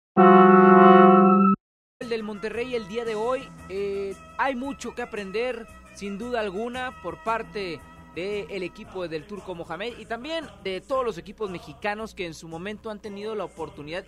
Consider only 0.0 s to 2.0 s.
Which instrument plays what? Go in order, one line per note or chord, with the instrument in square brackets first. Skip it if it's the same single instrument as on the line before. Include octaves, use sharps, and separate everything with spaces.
[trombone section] F3 F#4 [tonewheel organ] G3 E6